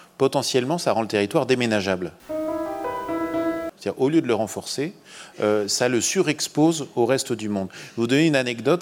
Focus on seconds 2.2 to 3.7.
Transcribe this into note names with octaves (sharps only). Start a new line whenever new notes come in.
D#4
E4
G4
B4
E4
E4